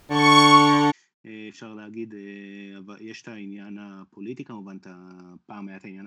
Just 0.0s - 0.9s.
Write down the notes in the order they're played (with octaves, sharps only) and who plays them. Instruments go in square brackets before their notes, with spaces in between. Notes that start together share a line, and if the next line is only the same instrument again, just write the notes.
[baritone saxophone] D3 [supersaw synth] C#6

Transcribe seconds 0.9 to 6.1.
אה, אפשר להגיד, אה, אבל יש את העניין הפוליטי כמובן, את הפעם היה את העניין